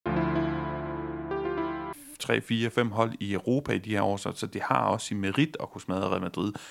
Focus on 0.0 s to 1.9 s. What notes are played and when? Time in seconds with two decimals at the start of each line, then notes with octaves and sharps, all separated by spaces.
0.06 D2 D3 F3 F4
0.16 E4
0.35 E4
1.31 G4
1.45 F4
1.58 E4